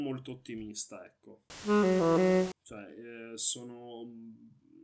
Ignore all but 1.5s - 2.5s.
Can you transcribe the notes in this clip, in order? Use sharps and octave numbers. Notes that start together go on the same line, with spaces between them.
G#3
F#3
E3
F#3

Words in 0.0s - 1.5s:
molto ottimista, ecco,